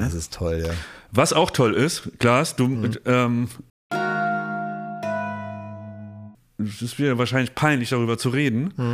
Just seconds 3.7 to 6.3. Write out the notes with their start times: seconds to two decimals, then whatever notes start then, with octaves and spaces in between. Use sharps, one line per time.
3.91 D#3 G#3 F#4 F5 A#5 F6
5.03 G#2 B4 E5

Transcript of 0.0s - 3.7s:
Das ist toll, ja. Was auch toll ist, Klaas, du, ähm,